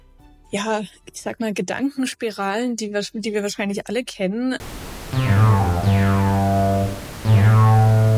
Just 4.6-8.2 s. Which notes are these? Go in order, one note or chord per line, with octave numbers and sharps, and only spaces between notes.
C3
G2
A2
G2
F2
G2
A2
G2
A2